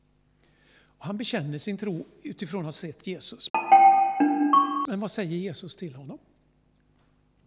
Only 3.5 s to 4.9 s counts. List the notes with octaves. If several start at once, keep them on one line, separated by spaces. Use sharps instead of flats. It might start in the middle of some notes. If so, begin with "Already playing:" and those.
A5
G5
D4
C#6